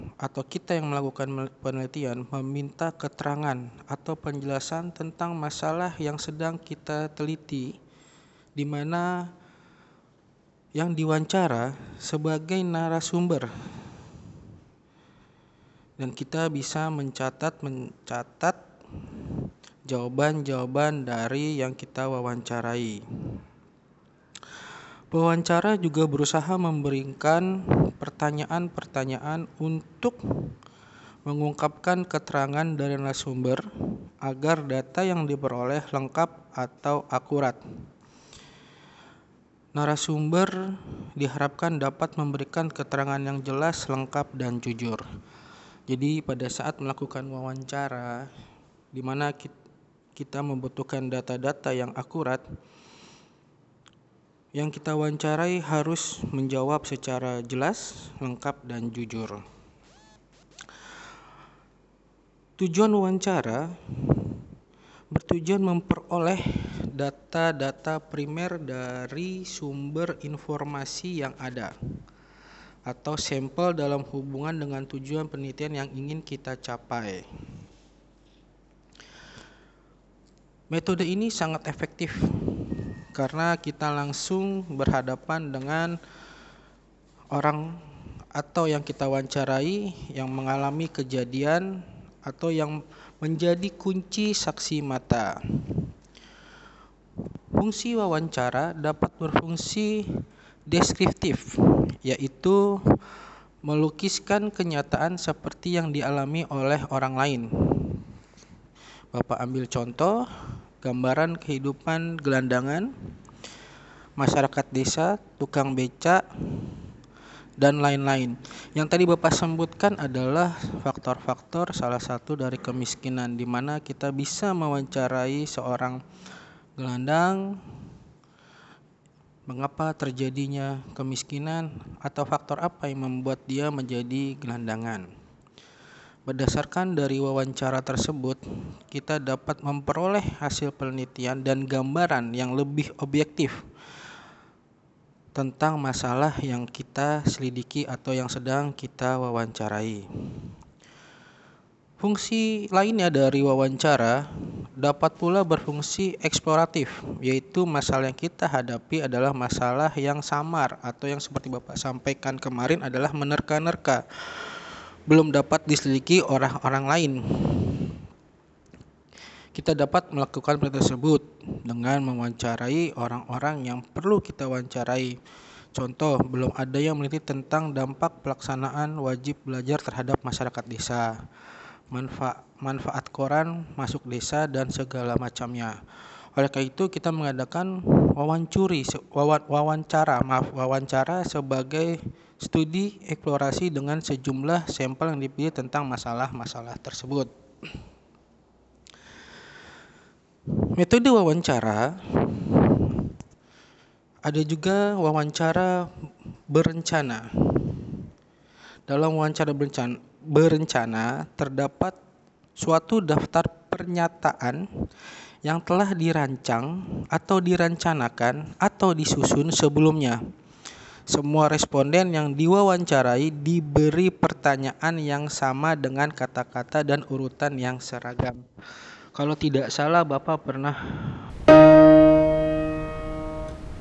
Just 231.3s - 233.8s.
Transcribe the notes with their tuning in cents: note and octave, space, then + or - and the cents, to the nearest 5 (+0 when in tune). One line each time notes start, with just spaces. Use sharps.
D#3 +0 D#4 +5